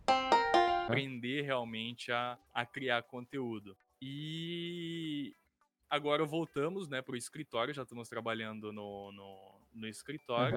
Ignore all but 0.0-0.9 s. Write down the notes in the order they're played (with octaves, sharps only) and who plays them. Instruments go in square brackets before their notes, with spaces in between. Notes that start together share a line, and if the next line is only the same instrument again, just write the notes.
[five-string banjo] C4 [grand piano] G5
[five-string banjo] A#4
[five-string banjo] F4 [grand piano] G5
[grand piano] F5